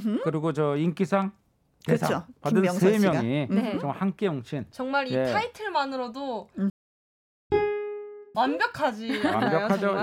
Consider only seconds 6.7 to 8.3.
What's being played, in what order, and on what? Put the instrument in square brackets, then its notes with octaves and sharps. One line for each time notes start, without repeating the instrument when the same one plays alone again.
[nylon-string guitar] G#4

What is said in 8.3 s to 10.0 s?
완벽하지 완벽하죠.